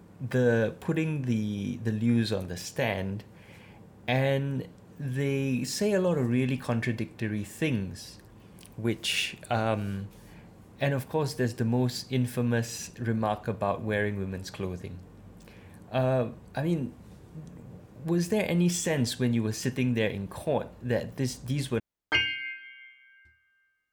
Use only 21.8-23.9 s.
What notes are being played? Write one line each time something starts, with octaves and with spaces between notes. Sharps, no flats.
G6 C7 C#7 D#7 F7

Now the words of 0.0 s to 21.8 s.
the putting the the Liews on the stand and they say a lot of really contradictory things, which, um, and of course, there's the most infamous remark about wearing women's clothing. Uh, I mean, was there any sense when you were sitting there in court that this these were